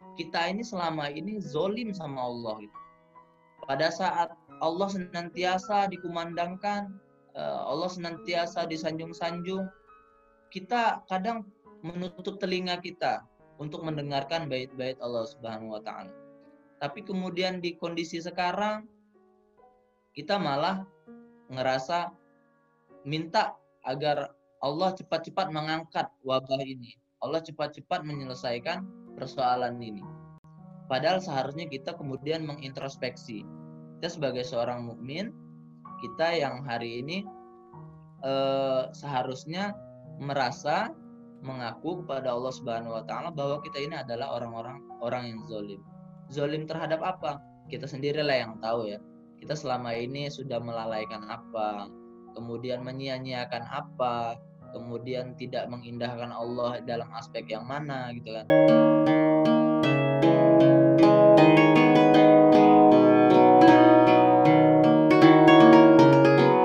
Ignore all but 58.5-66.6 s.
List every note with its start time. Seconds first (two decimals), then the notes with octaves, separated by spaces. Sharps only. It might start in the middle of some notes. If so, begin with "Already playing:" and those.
Already playing: D#3 C#5
58.68 A#3
59.06 D#3
59.45 A#3
59.83 C#3 E5
60.22 E3 G#3
60.60 C#3
60.98 E3 G#3
61.37 D#3 D#5
61.57 C#5
61.75 G#3 B3 C#5
61.95 B4
62.14 D#3 D#4
62.52 G#3 B3
62.92 B2
63.30 F#3 B3
63.61 E4
63.68 B2 D#4
64.07 F#3 B3
64.45 D#3
64.84 A#3
65.11 F#4
65.22 D#3 E4
65.48 C#5
65.60 A#3
65.73 A#4
65.99 C#3 A#4
66.13 A#4
66.25 G#4
66.38 F#3 B3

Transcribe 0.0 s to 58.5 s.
kita ini selama ini zolim sama Allah? Pada saat Allah senantiasa dikumandangkan, eh, Allah senantiasa disanjung-sanjung, kita kadang menutup telinga kita untuk mendengarkan bait-bait Allah Subhanahu wa taala. Tapi kemudian di kondisi sekarang kita malah ngerasa minta agar Allah cepat-cepat mengangkat wabah ini. Allah cepat-cepat menyelesaikan persoalan ini. Padahal seharusnya kita kemudian mengintrospeksi. Kita sebagai seorang mukmin, kita yang hari ini eh, seharusnya merasa mengaku kepada Allah Subhanahu wa taala bahwa kita ini adalah orang-orang orang yang zolim. Zolim terhadap apa? Kita sendirilah yang tahu ya. Kita selama ini sudah melalaikan apa, kemudian menyia-nyiakan apa, kemudian tidak mengindahkan Allah dalam aspek yang mana gitu kan.